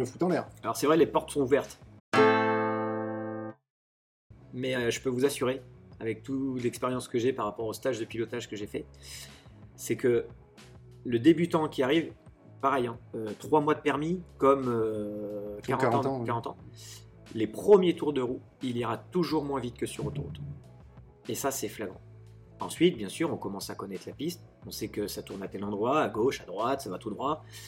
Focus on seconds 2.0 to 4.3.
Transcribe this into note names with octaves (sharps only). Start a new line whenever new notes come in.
A2 C4 A4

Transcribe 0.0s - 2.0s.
foute en l'air. Alors c'est vrai, les portes sont ouvertes,